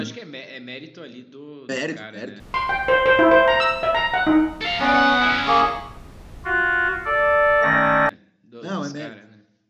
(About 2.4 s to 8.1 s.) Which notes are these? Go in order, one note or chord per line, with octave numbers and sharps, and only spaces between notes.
C6
G5
C5
C5
E4
C5
A#5
E6
E5
A#5
F#5
D#4
A4 F5
C#2 B3 C#4 D5
F2 F#5
C#4 E4 G#5
A#3 G#4 C#6
F4 F#4
A4 D5
D#3 A3 C#4 D5 A#6